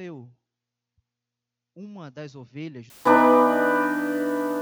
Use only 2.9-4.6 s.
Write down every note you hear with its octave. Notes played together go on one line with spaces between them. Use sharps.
E3 B3 D4 D#4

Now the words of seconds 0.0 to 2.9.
eu uma das ovelhas